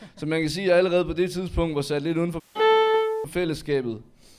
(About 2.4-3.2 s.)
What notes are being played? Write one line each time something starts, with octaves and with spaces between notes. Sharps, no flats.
A4